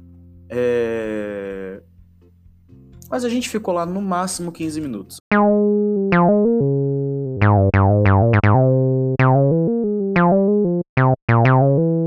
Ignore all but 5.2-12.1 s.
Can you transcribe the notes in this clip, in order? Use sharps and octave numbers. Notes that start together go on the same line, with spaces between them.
G#3
G3
F3
G#3
A#3
C#3
C3
G2
G#2
G2
G2
G#2
G2
A#2
G#2
G#2
C3
C3
C#3
E3
A#3
G#3
G3
F3
G3
G#3
F3
C3
A#2
C3
C#3
E3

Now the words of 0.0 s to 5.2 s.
É... Mas a gente ficou lá no máximo 15 minutos.